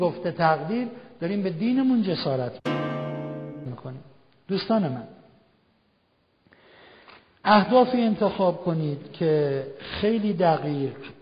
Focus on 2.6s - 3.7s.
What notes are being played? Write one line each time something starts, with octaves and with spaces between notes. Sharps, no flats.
D3 A#3 C4 D#4 F4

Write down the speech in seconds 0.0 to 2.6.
گفته تقدیر داریم به دینمون جسارت